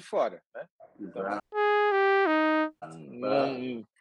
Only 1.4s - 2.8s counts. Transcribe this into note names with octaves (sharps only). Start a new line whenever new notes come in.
G#4
G4
D#4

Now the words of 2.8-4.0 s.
não,